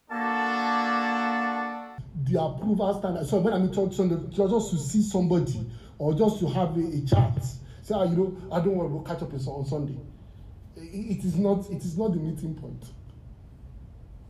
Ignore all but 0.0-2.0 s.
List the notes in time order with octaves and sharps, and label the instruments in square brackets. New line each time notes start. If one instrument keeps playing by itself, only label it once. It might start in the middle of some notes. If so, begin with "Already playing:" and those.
[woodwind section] A#3 A5 [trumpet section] D4 F#4 A4